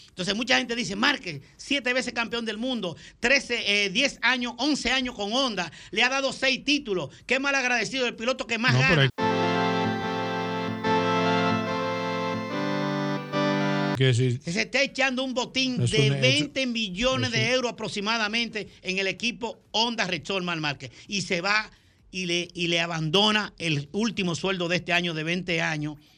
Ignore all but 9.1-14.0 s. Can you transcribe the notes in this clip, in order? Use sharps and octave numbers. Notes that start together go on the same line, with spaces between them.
A2 F3 A3 C4 A4
G4
F4
G4
A2 F3 A3 C4
A2 F3 A3 C4 A4
E5
F5
E5
A2 F3 A3 C4 C5
D3 G3 B3 D4
D3 G3 B3 D4 D5
F5